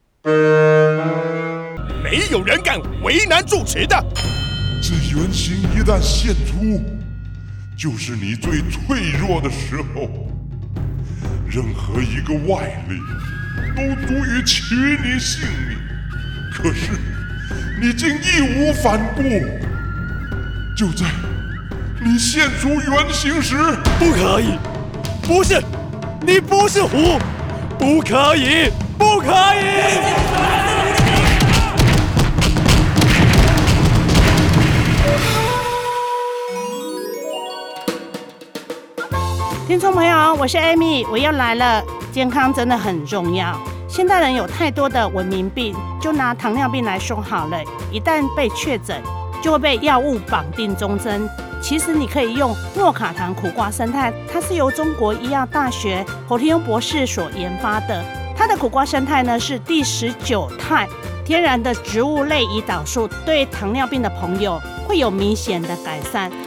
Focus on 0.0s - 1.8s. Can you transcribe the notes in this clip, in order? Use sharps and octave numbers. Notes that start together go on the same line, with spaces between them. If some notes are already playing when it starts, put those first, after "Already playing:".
D#3
E3